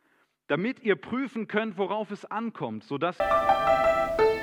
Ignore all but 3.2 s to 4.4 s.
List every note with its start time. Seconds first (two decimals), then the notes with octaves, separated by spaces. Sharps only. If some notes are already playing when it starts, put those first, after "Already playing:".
Already playing: D5 E5 G5
3.31 D6
3.49 G5
3.67 E5
3.84 E5
4.19 A4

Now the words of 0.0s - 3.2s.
damit ihr prüfen könnt, worauf es ankommt, sodass